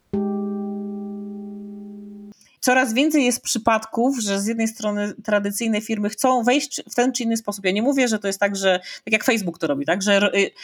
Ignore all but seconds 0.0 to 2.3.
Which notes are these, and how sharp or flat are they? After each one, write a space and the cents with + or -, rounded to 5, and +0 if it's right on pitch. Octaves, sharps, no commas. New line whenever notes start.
G#3 +0 G4 +0